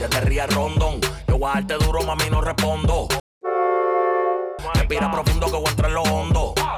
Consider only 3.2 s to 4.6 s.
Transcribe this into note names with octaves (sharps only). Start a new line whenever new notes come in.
F#4 G4 A4 C5 D5 F5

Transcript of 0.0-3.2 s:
Ya te rías rondón. Yo voy a darte duro, mami, no respondo.